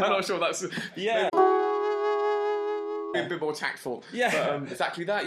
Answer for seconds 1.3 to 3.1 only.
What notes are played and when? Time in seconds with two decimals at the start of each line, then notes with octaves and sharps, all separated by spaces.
1.33 E4 F#4 G#4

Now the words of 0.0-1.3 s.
I'm not sure that's Yeah.